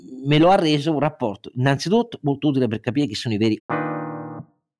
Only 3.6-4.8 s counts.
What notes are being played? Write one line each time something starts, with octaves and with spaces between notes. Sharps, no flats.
A#2 D#3 D4 D#4 B4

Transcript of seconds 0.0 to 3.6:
me lo ha reso un rapporto innanzitutto molto utile per capire chi sono i veri